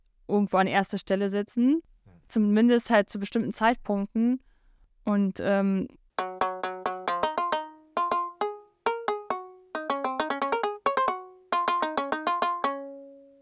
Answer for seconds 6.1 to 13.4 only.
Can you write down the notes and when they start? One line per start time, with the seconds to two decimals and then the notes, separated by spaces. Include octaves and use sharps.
6.19 F#3
6.41 F#3
6.63 F#3
6.86 F#3
7.08 F3
7.23 D#4
7.38 F4
7.52 D#4
7.97 F4
8.11 F4
8.41 G#4
8.86 A#4
9.08 G#4
9.30 F#4
9.75 D#4
9.90 C#4
10.04 C4
10.20 D#4
10.30 C#4
10.42 C#4
10.52 A#4
10.63 G#4
10.86 C#5
10.97 C5
11.08 F#4
11.52 F4
11.68 F4
11.82 D#4
11.97 C#4
12.12 D#4
12.27 F4
12.42 F4
12.64 C#4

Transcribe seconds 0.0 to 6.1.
irgendwo an erster Stelle setzen, zumindest halt zu bestimmten Zeitpunkten und ähm,